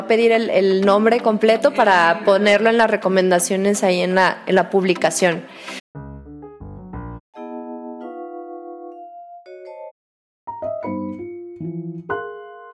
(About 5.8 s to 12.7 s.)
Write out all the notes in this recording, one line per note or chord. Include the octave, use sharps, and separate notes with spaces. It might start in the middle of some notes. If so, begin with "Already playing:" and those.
C#2
D3
G#4
G1
F#3
A#1
B3 E4 G#4 D#5 F#5 A5
D#4 F4 B4 F5 F#5 C#6
F5
F#4 C#5 D#5
C5 C#5 D#5 A5
A#5
D#5 E5
G2 B3 D#4 C5 B5 C#7
F4
E3 F3 F4
G#4 A#4 F5 C6 F#6